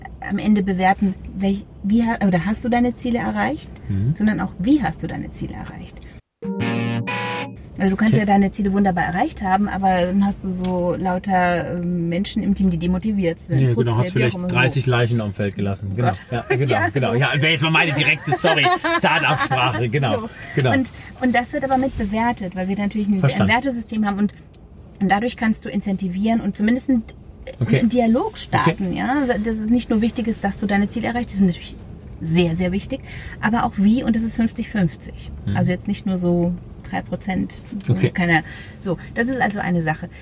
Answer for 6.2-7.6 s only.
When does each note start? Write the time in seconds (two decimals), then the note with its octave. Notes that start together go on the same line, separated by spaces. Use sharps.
6.43 F#3 G3 A#4
6.61 A#2 F3 C#4
7.08 A#2 C#4 B4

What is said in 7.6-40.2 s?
Also du kannst okay. ja deine Ziele wunderbar erreicht haben, aber dann hast du so lauter ähm, Menschen im Team, die demotiviert sind. Ja, genau, hast vielleicht 30 so. Leichen am Feld gelassen. Genau, ja, genau, ja, genau. So. Ja, wäre jetzt mal meine direkte, sorry, Start-up-Sprache, genau. So. genau. Und, und das wird aber mit bewertet, weil wir natürlich ein, ein Wertesystem haben und, und dadurch kannst du incentivieren und zumindest okay. einen Dialog starten. Okay. Ja, das ist nicht nur wichtig ist, dass du deine Ziele erreichst, das ist natürlich sehr, sehr wichtig, aber auch wie und das ist 50-50. Mhm. Also jetzt nicht nur so drei Prozent, okay. keine, so. Das ist also eine Sache.